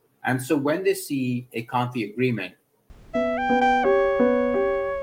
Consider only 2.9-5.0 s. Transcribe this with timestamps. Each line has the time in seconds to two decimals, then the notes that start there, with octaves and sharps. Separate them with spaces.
3.14 B3 E5
3.38 G5
3.49 B3
3.61 G5
3.84 G4 C#5
4.19 B3
4.54 G4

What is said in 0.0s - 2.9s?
and so when they see a confi agreement,